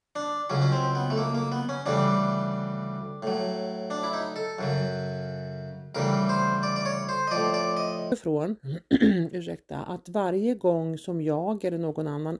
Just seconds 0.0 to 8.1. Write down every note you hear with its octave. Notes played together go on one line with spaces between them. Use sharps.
D4
C#2 C#3 F#3 C#4
C#4
C4
B3
A3
A#3
A#3
B3
C#4
D2 C#3 E3 G3 D4
A2 F#3
D4
E4
D#4
A4
F#2 C#3 F#3
D2 C#3 E3 G3 A#4
C5
D5
D5
C#5
C5
D#5
A2 F3 D5
D5
D#5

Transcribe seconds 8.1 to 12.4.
ifrån, ursäkta, att varje gång som jag eller någon annan